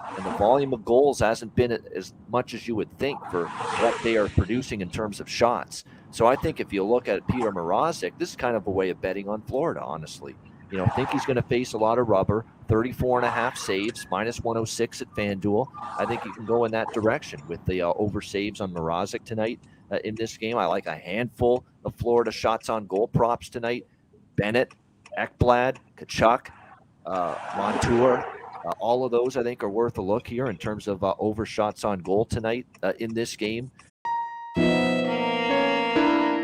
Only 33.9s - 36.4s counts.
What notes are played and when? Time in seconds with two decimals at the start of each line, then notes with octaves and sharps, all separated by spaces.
34.05 A#5
34.57 F3 B3 D#4 E5
35.08 A#3
35.49 C#4 C#5
35.96 D4 E4 A#4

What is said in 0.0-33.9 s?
and the volume of goals hasn't been as much as you would think for what they are producing in terms of shots. So I think if you look at Peter Mrazek, this is kind of a way of betting on Florida, honestly. You know, I think he's going to face a lot of rubber, 34 and a half saves, minus 106 at FanDuel. I think you can go in that direction with the uh, over saves on Mrazek tonight uh, in this game. I like a handful of Florida shots on goal props tonight. Bennett, Ekblad, Tkachuk, uh, Montour. Uh, all of those, I think, are worth a look here in terms of uh, over shots on goal tonight uh, in this game.